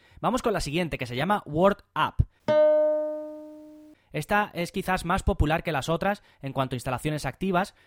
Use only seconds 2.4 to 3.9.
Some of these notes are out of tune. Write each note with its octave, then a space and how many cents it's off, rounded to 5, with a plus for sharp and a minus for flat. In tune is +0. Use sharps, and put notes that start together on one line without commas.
D#4 -35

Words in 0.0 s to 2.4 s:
Vamos con la siguiente, que se llama Word App.